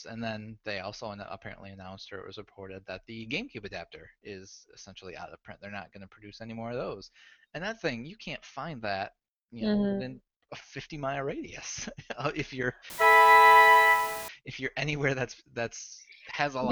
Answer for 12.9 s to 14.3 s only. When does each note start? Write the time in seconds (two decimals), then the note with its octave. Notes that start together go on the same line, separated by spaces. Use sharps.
13.00 A4 E5 G#5 B5